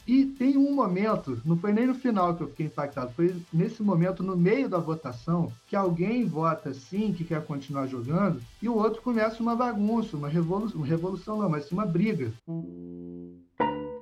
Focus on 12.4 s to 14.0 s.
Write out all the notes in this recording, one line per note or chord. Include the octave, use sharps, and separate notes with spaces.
E3
F2
D2 B4 A#5 B5